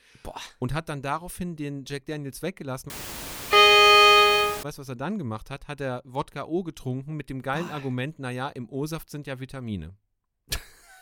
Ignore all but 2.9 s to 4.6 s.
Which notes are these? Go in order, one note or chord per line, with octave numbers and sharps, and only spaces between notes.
G#4 D#5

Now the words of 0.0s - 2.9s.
Boah. und hat dann daraufhin den Jack Daniels weggelassen.